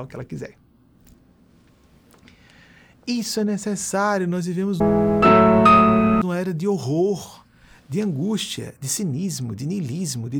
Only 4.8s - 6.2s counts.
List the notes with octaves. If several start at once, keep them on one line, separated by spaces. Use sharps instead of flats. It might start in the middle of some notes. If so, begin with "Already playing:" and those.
Already playing: G#2 E3 G#3
A2 F#3 A3 E6
D#6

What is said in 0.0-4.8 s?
o que ela quiser. Isso é necessário. Nós vivemos